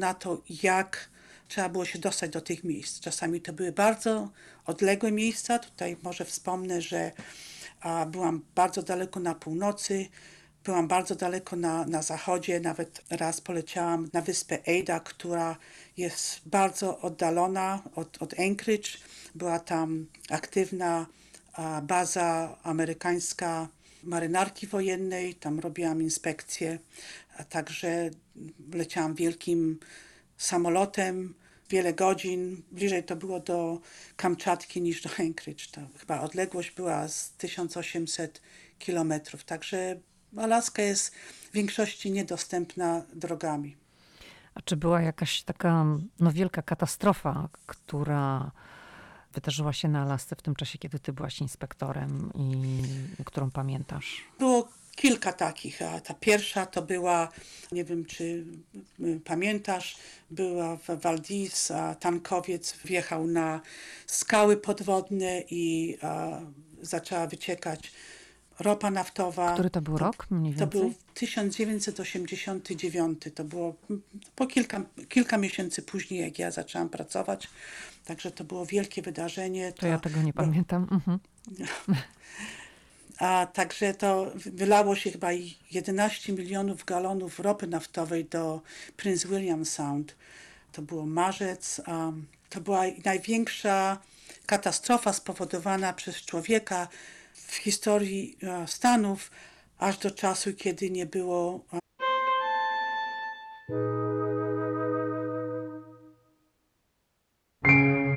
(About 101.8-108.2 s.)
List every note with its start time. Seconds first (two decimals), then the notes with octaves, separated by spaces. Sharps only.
102.00 C5
102.41 A5
103.69 A#2 D#4 G#4 B4
107.65 C#3 C7 D7